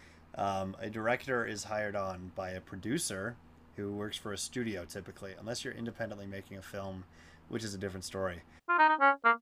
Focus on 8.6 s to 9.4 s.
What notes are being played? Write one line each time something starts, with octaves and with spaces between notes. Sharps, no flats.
F4
D#4
D#4
C#4
A#3